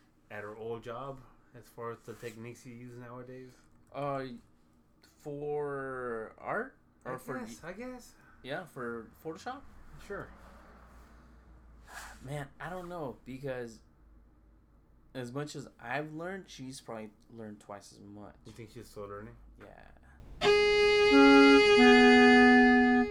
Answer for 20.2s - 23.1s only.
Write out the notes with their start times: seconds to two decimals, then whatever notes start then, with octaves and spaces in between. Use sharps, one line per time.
20.42 G#4
21.11 C#4
21.77 B3